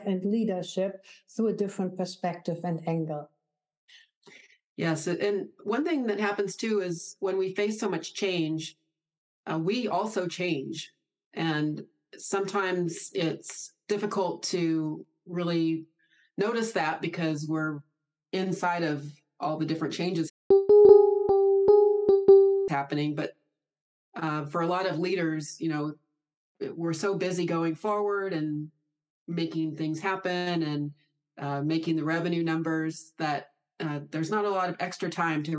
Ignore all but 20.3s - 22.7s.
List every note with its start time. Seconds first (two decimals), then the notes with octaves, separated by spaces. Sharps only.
20.50 G4
20.69 G#4
20.85 G4
20.89 G#4
21.29 G4
21.68 G#4
22.09 G4
22.28 G4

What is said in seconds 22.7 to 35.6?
happening. But uh, for a lot of leaders, you know, we're so busy going forward and making things happen and uh, making the revenue numbers that uh, there's not a lot of extra time to